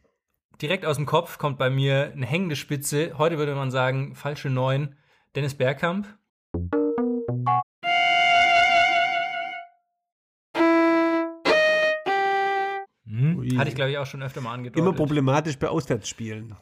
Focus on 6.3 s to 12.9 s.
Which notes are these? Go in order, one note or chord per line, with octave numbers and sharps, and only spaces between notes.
F2
D4 A#4
B3
B2
F#5 G#5 C#6
F5 F#5
E4
D#5
G4